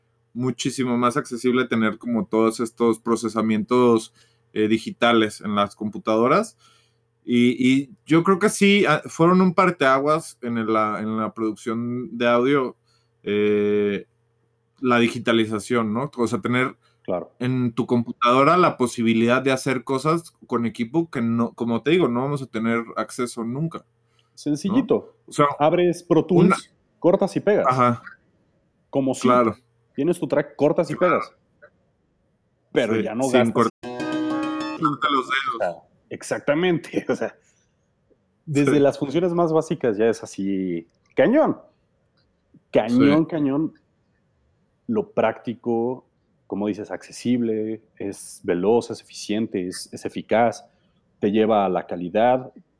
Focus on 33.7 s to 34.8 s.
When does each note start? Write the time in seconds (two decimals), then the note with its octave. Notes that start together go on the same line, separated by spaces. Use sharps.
33.83 B2
34.00 D#4
34.12 D#4
34.30 C#4
34.43 D#5
34.60 A5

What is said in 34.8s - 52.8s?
Sin los dedos. exactamente. O sea, desde las funciones más básicas ya es así. Cañón. Cañón, cañón. Lo práctico, como dices, accesible, es veloz, es eficiente, es, es eficaz, te lleva a la calidad.